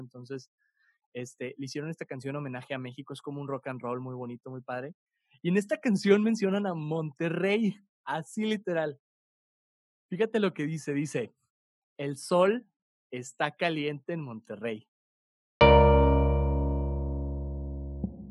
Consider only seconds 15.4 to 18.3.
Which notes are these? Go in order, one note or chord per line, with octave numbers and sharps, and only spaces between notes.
C#2 A#4 D5